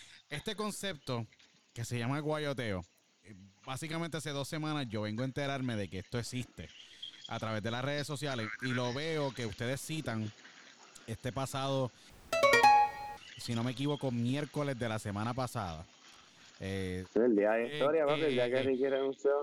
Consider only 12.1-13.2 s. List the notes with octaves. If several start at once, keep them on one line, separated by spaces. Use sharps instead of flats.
E5
C#5
A#4
G#5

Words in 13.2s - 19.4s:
si no me equivoco, miércoles de la semana pasada eh, el día de historia, el día que Ricky renunció.